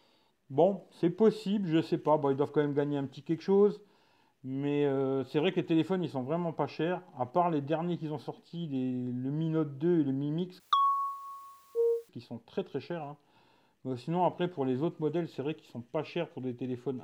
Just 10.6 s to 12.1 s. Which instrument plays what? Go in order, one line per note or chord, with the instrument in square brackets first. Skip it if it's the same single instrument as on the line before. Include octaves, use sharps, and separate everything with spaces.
[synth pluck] C#6
[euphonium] A#4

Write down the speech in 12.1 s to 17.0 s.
qui sont très très chers. hein. Sinon, après, pour les autres modèles, c'est vrai qu'ils sont pas chers pour des téléphones